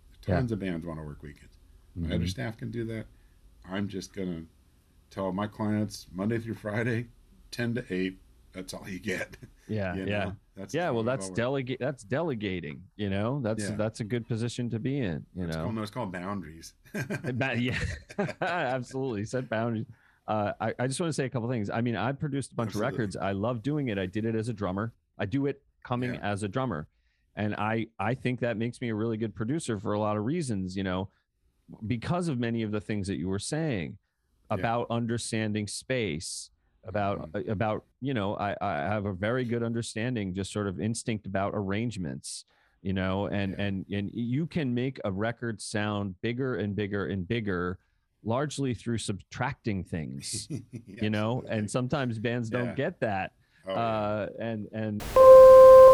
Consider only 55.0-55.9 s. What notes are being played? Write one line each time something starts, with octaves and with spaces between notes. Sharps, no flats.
C5